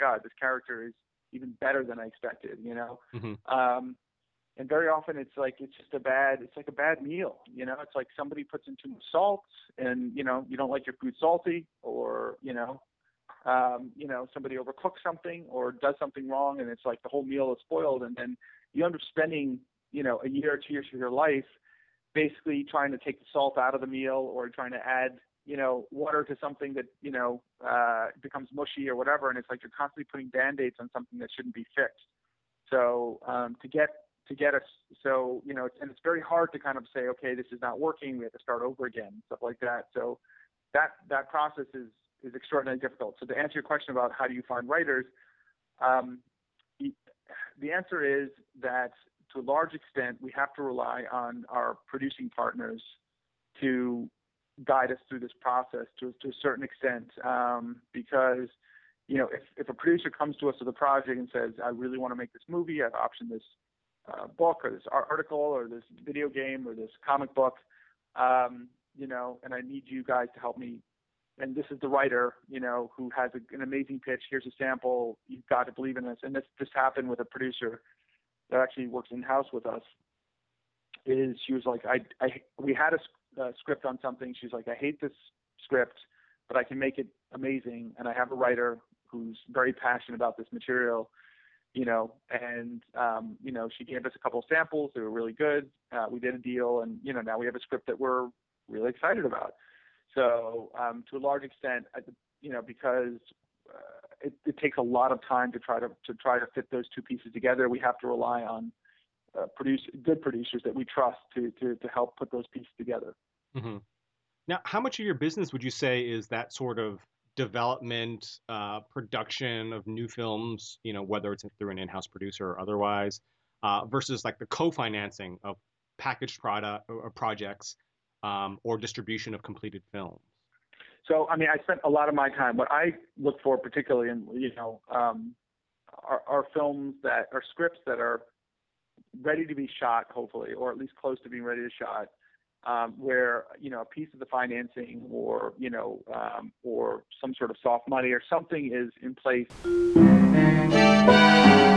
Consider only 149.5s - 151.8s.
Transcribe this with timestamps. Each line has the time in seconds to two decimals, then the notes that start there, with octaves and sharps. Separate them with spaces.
149.64 F4
149.96 C2 G#2 E3 E4
150.31 D#3
150.71 G#3 G4 A4 D5 E5
151.08 D#3 G4 B4 F#5
151.44 G2 C4 G#4 C#5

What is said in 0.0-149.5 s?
god this character is even better than I expected you know hmm um, and very often it's like it's just a bad it's like a bad meal you know? It's like somebody puts in too much salt and you know you don't like your food salty or you know um you know somebody overcooks something or does something wrong and it's like the whole meal is spoiled. And then you end up spending you know a year or two years of your life basically trying to take the salt out of the meal or trying to add you know water to something that you know uh becomes mushy or whatever. And it's like you're constantly putting band-aids on something that shouldn't be fixed. So um to get to get us. So you know and it's very hard to kind of say okay this is not working we have to start over again stuff like that. So that that process is is extraordinarily difficult. So to answer your question about how do you find writers um, the, the answer is that to a large extent we have to rely on our producing partners to guide us through this process to, to a certain extent um, because you know if, if a producer comes to us with a project and says i really want to make this movie i've optioned this uh, book or this ar- article or this video game or this comic book um, you know, and I need you guys to help me. And this is the writer, you know, who has a, an amazing pitch. Here's a sample. You've got to believe in this. And this this happened with a producer that actually works in house with us. Is she was like, I, I we had a, a script on something. She's like, I hate this script, but I can make it amazing. And I have a writer who's very passionate about this material you know, and um, you know, she gave us a couple of samples. They were really good. Uh, we did a deal, and you know, now we have a script that we're really excited about. So, um, to a large extent, you know, because uh, it, it takes a lot of time to try to to try to fit those two pieces together, we have to rely on uh, produce good producers that we trust to to to help put those pieces together. Mm-hmm. Now, how much of your business would you say is that sort of development, uh, production of new films, you know, whether it's through an in-house producer or otherwise, uh, versus like the co-financing of packaged product or projects um, or distribution of completed films? So, I mean, I spent a lot of my time. What I look for, particularly, in you know, um, are, are films that are scripts that are ready to be shot, hopefully, or at least close to being ready to shot, um, where you know a piece of the financing or you know um, or some sort of soft money or something is in place